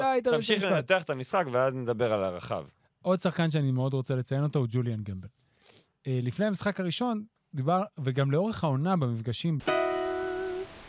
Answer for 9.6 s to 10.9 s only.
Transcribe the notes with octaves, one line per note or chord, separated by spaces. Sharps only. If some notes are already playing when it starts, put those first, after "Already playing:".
E4 F#4 D#5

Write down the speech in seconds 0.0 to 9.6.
אתה היית... תמשיך. לנתח את המשחק, ואז נדבר על הרחב. עוד שחקן שאני מאוד רוצה לציין אותו הוא ג'וליאן גמבל. אה, לפני המשחק הראשון, דיבר, וגם לאורך העונה במפגשים